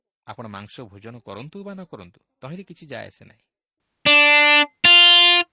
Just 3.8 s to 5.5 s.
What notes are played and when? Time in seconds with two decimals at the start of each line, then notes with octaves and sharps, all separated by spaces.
4.06 D4
4.85 F4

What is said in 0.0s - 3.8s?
ଆପଣ ମାଂସ ଭୋଜନ କରନ୍ତୁ ବା ନ କରନ୍ତୁ ତହିଁରେ କିଛି ଯାଏ ଆସେ ନାହିଁ।